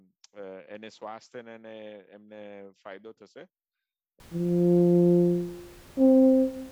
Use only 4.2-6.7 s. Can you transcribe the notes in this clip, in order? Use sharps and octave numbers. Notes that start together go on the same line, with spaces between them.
F3
C4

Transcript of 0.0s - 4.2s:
એને સ્વાસ્થ્યને એમને ફાયદો થશે.